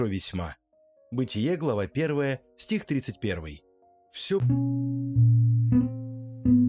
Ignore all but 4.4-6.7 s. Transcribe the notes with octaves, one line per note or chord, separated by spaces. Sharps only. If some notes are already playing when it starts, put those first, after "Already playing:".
Already playing: B2
C#4
A#2
B3
C4
A2 B3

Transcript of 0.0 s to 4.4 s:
весьма». Бытие, глава 1, стих 31. Все